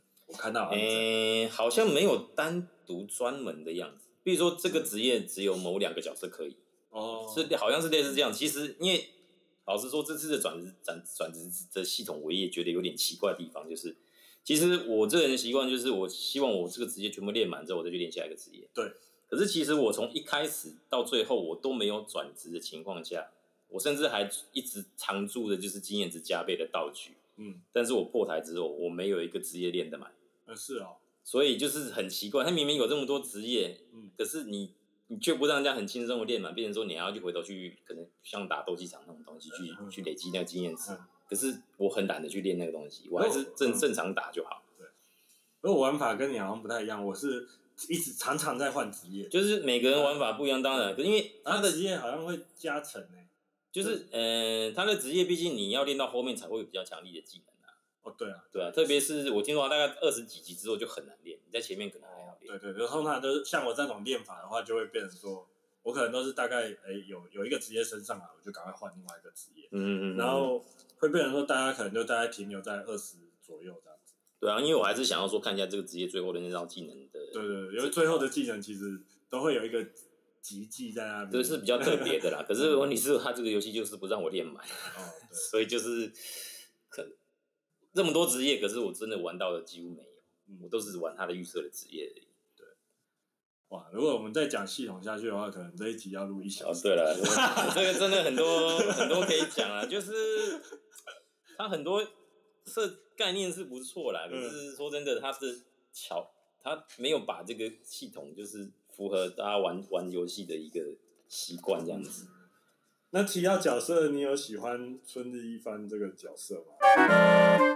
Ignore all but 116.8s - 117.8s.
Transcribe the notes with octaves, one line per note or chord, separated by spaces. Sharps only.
C#5 D5 G5
E3 C#4 D#4 E4 F#4
F2 F3 G#3 F4 A#4 D5
D4 C5